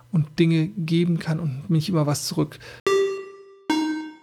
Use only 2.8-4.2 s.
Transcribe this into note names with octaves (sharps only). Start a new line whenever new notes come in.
G4
D#4